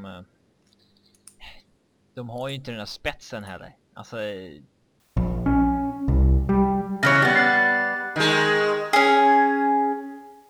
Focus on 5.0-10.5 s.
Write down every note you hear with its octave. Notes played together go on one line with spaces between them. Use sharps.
A#1
C#4
C2
G3
C#3 E3 C#5 A#6
G3 B3
F#6 A6 C7
D#3 G#3
C#4 G#4